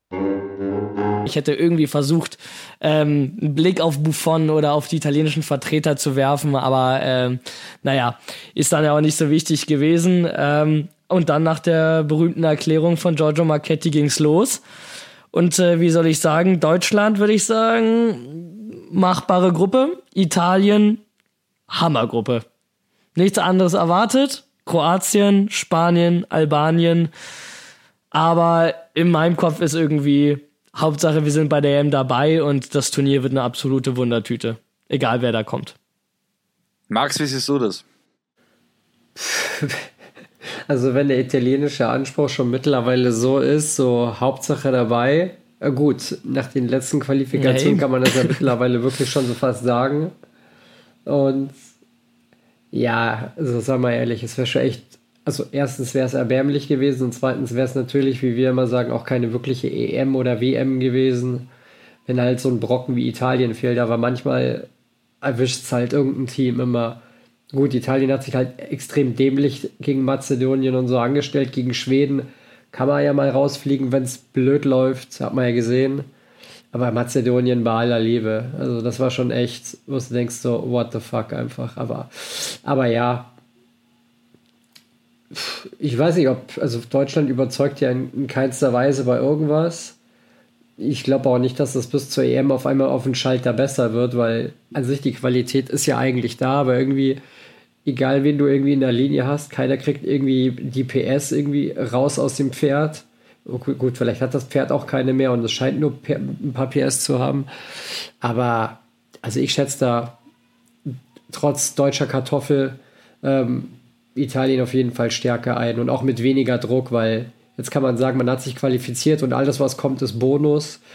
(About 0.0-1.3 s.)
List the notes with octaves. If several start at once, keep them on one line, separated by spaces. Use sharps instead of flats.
F#2
G2
G2
G#2
G#2